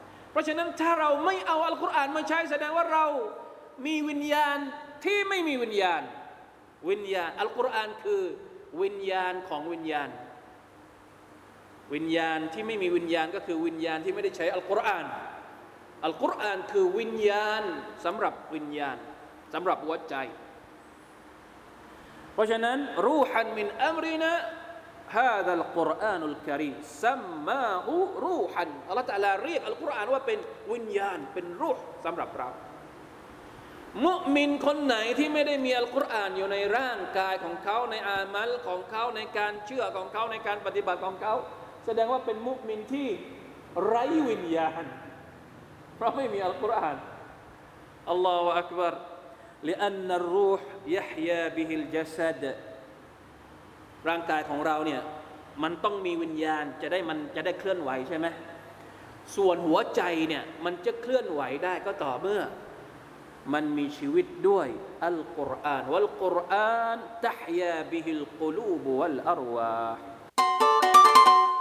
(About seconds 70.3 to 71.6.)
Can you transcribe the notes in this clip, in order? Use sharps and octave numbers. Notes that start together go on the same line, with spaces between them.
F#4 C6
A4 D5
F#4 C6
D6
A4 D5 C6
C6
F#4 C6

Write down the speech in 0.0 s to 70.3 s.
เพราะฉะนั้นถ้าเราไม่เอาอัลกุรอานมาใช้แสดงว่าเรามีวิญญาณที่ไม่มีวิญญาณวิญญาณ อัลกุรอานคือวิญญาณของวิญญาณวิญญาณที่ไม่มีวิญญาณก็คือวิญญาณที่ไม่ได้ใช้อัลกุรอานอัลกุรอานคือวิญญาณสำหรับวิญญาณสำหรับหัวใจเพราะฉะนั้นรูฮันมินอัมรินะ هذا القرآن الكريم سماه روحا อัลลอฮฺตะลาเรียกอัลกุรอานว่าเป็น วิญญาณเป็นรูห์สำหรับเรามุมินคนไหนที่ไม่ได้มีอัลกุรอานอยู่ในร่างกายของเขาในอามัลของเขาในการเชื่อของเขาในการปฏิบัติของเขาแสดงว่าเป็นมุมินที่ไร้วิญญาณเพราะไม่มีอัลกุรอานอัลลอฮฺอักบาร لأن الروح يحيا به الجسد ร่างกายของเราเนี่ยมันต้องมีวิญญาณจะได้มันจะได้เคลื่อนไหวใช่ไหมส่วนหัวใจเนี่ยมันจะเคลื่อนไหวได้ก็ต่อเมื่อมันมีชีวิตด้วยอัลกุรอานวัลกุรอานตะฮยาบิฮิลกุลูบวัลอารวา